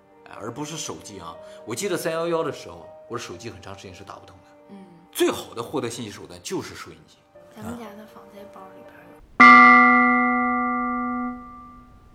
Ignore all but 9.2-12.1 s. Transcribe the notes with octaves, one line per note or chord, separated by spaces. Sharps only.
B3 D6 F6 B6 C7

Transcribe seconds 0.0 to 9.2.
哎，而不是手机啊。我记得三幺幺的时候，我的手机很长时间是打不通的。嗯，最好的获得信息手段就是收音机。咱们家的防灾包里边有。